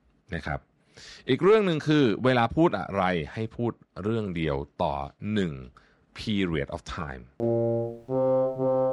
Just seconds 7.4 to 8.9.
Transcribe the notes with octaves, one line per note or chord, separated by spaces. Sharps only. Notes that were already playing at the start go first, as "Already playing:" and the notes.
Already playing: A#2
C3
C3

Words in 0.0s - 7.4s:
นะครับอีกเรื่องหนึ่งคือเวลาพูดอะไรให้พูดเรื่องเดียวต่อหนึ่ง period of time